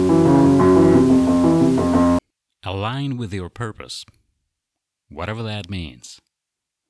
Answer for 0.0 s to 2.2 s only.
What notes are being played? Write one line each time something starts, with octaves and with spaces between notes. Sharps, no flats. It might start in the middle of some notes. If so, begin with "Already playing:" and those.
Already playing: F#2
E3
C#3
F#2
F#2
E3
C3
F2
F2
E3
C3
F2
F2